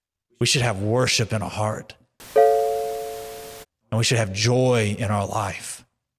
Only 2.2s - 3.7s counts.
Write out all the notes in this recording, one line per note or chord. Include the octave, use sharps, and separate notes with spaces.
A4 C#5 F5